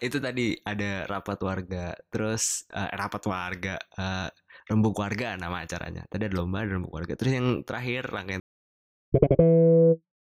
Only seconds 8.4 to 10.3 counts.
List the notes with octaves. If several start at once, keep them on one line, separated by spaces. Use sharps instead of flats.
C3
C#3
C3
E3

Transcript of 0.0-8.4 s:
itu tadi ada rapat warga, terus uh, rapat warga, uh, rembuk warga nama acaranya. Tadi ada lomba ada rembuk warga. Terus yang terakhir, rangkaian